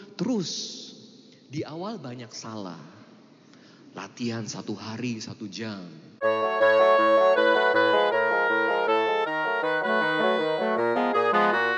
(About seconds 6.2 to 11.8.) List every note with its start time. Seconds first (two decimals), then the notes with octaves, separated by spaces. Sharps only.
6.22 A2 C#5
6.41 F#3 A3
6.60 A2 C#5
6.79 F#3 A3
6.98 A2
7.17 F#3 A3
7.36 A2 B4
7.55 F#3 A3
7.74 A2 B4
7.93 F3 G#3
8.11 A2 A#4
8.31 F3 G#3
8.49 A2
8.68 F3 G#3
8.87 A2 A4
9.06 F3 G#3
9.25 D#3 A#4
9.44 F#3 A3
9.63 D#3 B4
9.81 F#3 A3 B4
10.01 D#3
10.20 F#3 A3
10.38 D#3
10.58 F#3 A3
10.76 A#2 A#4
10.95 F3 G#3 B3
11.14 A#2 G#4
11.33 F3 G#3 B3
11.52 A#2 F#4